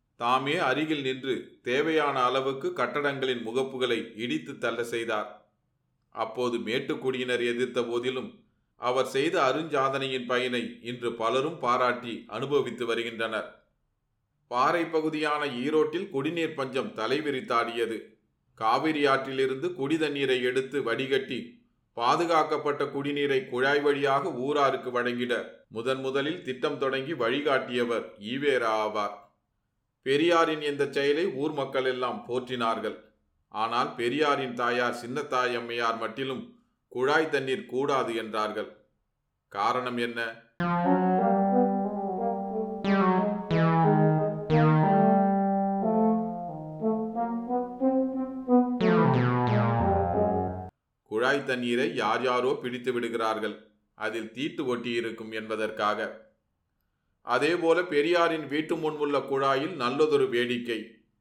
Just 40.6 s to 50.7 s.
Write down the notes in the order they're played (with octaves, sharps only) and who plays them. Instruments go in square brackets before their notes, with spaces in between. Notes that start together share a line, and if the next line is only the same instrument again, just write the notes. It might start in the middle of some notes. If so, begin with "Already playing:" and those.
Already playing: [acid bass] F3
[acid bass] F#3 [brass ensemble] C#4
[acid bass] G3 [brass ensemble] A#3
[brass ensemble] B3
[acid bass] G#3
G3
F#3
[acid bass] G3 [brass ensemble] A#3
[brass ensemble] A3
[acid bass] G3 [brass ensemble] G#3
[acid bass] F#3
[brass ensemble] G#3
[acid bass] E3 [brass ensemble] G#3
[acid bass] D#3 [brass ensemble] G#3
[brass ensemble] G#3
[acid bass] D#3 [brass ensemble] A#3
[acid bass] G3 [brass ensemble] A3
[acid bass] F3 [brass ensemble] A3
[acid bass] D#3
[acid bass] F3 [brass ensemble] A3
[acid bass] F#3 [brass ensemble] A#3
[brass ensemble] B3
C4
C4
[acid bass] G3 [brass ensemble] B3
[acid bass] F#3 [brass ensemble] A3
[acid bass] F3
E3
C3
B2
[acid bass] A#2 [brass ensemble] G#3
[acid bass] F2 [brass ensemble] G3
[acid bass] F#2 [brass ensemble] G#3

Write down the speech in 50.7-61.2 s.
குழாய் தண்ணீரை யார் யாரோ பிடித்து விடுகிறார்கள். அதில் தீட்டு ஒட்டியிருக்கும் என்பதற்காக. அதேபோல பெரியாரின் வீட்டு முன் உள்ள குழாயில் நல்லதொரு வேடிக்கை.